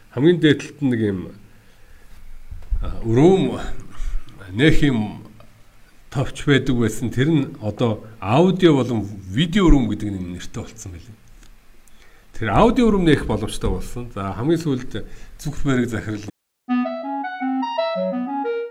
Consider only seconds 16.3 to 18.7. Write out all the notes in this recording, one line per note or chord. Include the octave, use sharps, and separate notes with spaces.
B3
E5
C#4
F#5
C4
A#5
E5
F#3
B3
C#4
A#4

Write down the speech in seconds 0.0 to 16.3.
хамгийн дээдлэлт нэг юм рум нээх юм товч байдаг байсан. Тэр нь одоо аудио болон видео рум гэдэг нэртэй болцсон байлээ. Тэр аудио рум нээх боломжтой болсон. За хамгийн сүүлд Зүкерберг захирал